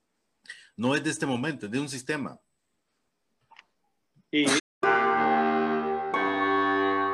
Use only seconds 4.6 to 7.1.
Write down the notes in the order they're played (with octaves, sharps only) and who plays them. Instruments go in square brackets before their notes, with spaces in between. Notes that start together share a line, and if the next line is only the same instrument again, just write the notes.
[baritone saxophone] A#2 [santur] G4
[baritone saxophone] D#2
[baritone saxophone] G2 [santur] C#6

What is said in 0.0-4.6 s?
no es de este momento, es de un sistema. Y